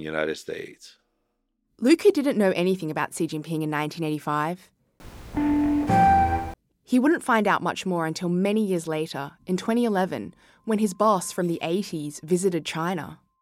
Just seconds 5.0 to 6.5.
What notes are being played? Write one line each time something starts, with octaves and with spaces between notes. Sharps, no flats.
E1 D4
A2 F3 G3 G5
E2